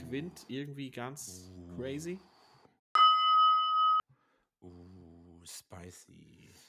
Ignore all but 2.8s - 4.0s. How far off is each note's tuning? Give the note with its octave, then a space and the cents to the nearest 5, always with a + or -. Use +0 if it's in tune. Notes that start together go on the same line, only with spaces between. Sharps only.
D#6 +30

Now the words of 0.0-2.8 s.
gewinnt irgendwie ganz crazy.